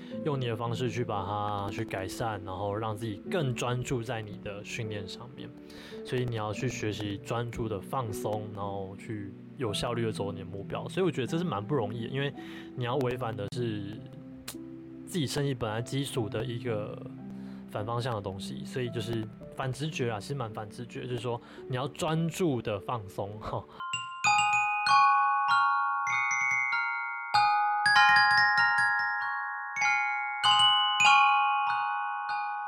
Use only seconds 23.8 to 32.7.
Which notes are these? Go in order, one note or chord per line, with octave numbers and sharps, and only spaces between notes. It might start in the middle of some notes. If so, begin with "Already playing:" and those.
Already playing: C6 F6
F7
G#5 D#6 F#6 D#7
F7
D#7
G#5 C#6 F#6
A#5 C#6 F6
C7
G#5 D#6 F#6 C#7
C7
C#7
C7
A#5 F6
G#5 D#6 F#6
G#6
G#5 C6 F6 A#6
A#6
G#6
G#6
A#6
A#5 F6 A#6
G#6
A#6
A#5 C#6 F#6
C#7
G#5 C6 F6 C7
G#5 C6 D#6 F#6 F#7
F7
F#7
D#7
G#5 C#6 F6 F7
A#5 D#6 F#6
G#5 D#6 F#6